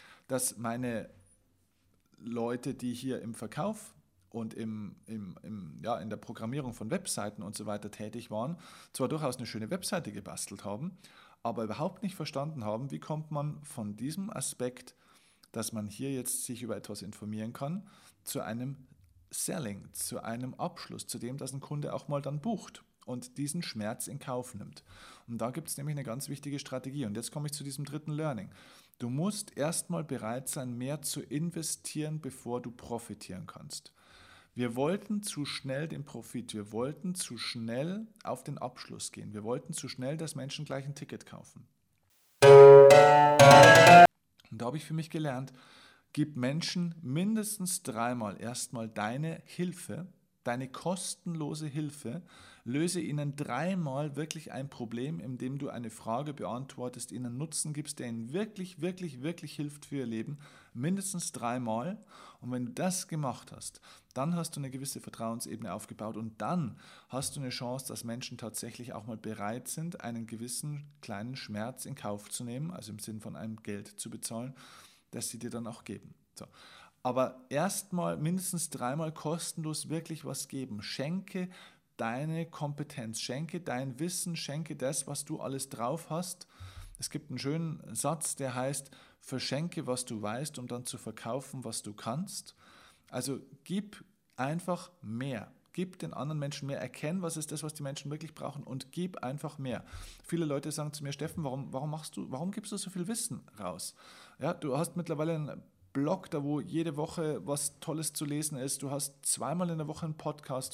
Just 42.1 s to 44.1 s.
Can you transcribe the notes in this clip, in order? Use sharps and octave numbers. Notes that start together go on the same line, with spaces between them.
C#3
D3
C#3
D3
E3
E3
F3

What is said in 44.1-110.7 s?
Und da habe ich für mich gelernt, gib Menschen mindestens dreimal erstmal deine Hilfe, deine kostenlose Hilfe, löse ihnen dreimal wirklich ein Problem, indem du eine Frage beantwortest, ihnen Nutzen gibst, der ihnen wirklich, wirklich, wirklich hilft für ihr Leben, mindestens dreimal. Und wenn du das gemacht hast, dann hast du eine gewisse Vertrauensebene aufgebaut und dann hast du eine Chance, dass Menschen tatsächlich auch mal bereit sind, einen gewissen kleinen Schmerz in Kauf zu nehmen, also im Sinn von einem Geld zu bezahlen, das sie dir dann auch geben. So aber erstmal mindestens dreimal kostenlos wirklich was geben. Schenke deine Kompetenz, schenke dein Wissen, schenke das, was du alles drauf hast. Es gibt einen schönen Satz, der heißt, verschenke, was du weißt, um dann zu verkaufen, was du kannst. Also gib einfach mehr. Gib den anderen Menschen mehr. Erkenn, was ist das, was die Menschen wirklich brauchen und gib einfach mehr. Viele Leute sagen zu mir, Steffen, warum, warum machst du, warum gibst du so viel Wissen raus? Ja, du hast mittlerweile einen Blog, da wo jede Woche was Tolles zu lesen ist. Du hast zweimal in der Woche einen Podcast.